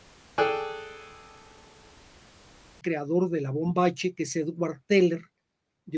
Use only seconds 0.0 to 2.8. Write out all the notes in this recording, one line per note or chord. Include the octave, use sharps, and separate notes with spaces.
G#4 A4 D5 G5 G#5 F#6